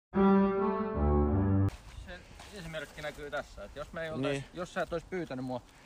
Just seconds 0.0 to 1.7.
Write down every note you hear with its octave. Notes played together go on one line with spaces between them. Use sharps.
G3
A3
D2
G2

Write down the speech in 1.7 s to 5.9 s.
se esimerkki näkyy tässä, että jos, me ei oltais, Niin. jos sä et olisi pyytänyt mua